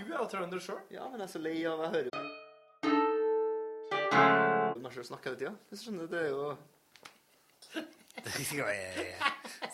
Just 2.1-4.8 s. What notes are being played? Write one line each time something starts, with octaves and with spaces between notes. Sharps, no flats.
D#5
D#4 A4
G4 D5
C#3 F3 F#3 G#3 A3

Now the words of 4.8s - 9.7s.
jo meg sjøl snakke hele tida. Hvis du skjønner, det er jo Jeg